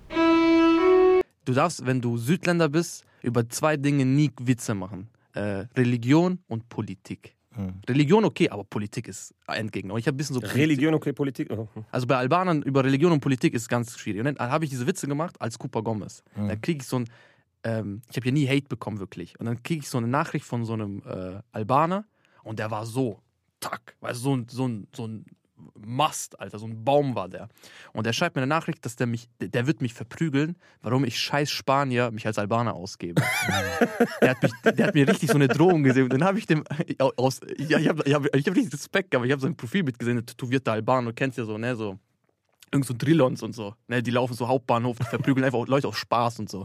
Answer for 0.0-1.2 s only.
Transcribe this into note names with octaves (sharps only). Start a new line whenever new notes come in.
E4
F#4